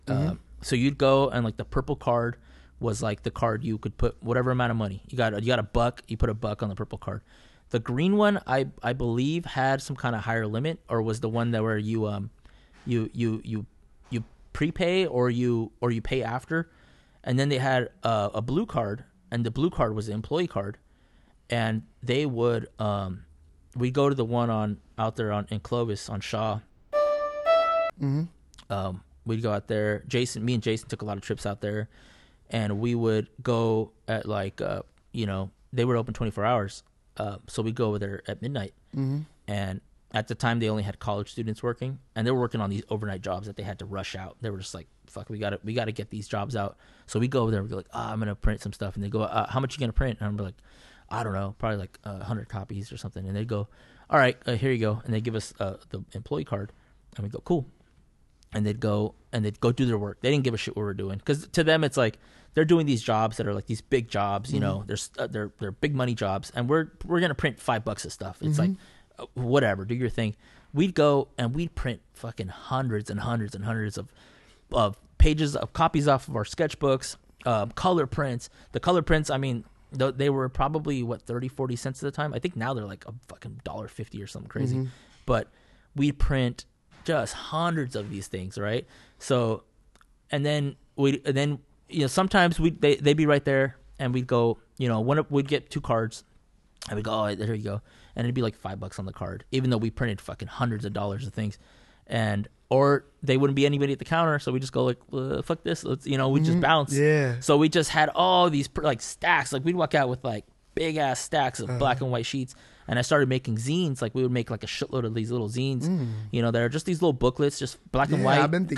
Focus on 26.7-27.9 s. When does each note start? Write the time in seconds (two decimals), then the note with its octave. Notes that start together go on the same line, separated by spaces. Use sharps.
26.93 D5
27.46 E5